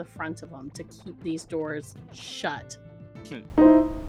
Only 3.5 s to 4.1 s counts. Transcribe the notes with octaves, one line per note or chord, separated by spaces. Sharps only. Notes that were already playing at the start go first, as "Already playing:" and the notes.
D#4 E4 C5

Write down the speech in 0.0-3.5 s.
the front of them to keep these doors shut